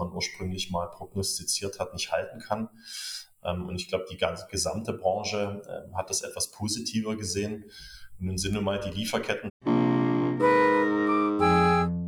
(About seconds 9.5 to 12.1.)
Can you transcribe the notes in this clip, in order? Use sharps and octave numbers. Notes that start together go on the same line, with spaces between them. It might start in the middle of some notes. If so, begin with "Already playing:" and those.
A#1 C3 A#3
G#2 A#4 B4
D6
F2 G#4 G5 E6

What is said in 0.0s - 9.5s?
man ursprünglich mal prognostiziert hat, nicht halten kann. Ähm, und ich glaube, die ganze gesamte Branche äh, hat das etwas positiver gesehen. Und nun sind nun mal die Lieferketten